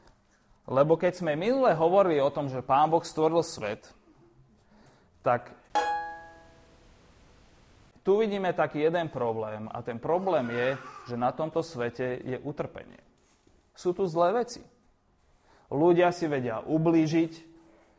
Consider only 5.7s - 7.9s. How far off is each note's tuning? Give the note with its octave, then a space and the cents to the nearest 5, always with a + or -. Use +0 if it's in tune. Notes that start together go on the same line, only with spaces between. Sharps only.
E3 +0 G#5 +0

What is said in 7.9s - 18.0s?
tu vidíme taký jeden problém. A ten problém je, že na tomto svete je utrpenie. Sú tu zlé veci. Ľudia si vedia ublížiť,